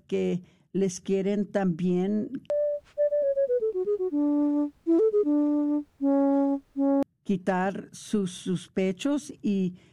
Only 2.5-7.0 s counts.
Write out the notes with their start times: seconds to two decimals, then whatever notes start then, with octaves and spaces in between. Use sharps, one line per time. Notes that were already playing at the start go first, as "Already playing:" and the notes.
Already playing: D5
2.98 D5
3.11 D5
3.23 C#5
3.36 C#5
3.48 B4
3.61 A4
3.74 F#4
3.86 G#4
3.99 F#4
4.11 D4
4.87 E4
4.99 A4
5.12 G#4
5.25 D4
6.01 C#4
6.76 C#4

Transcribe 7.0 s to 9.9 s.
quitar sus, sus pechos y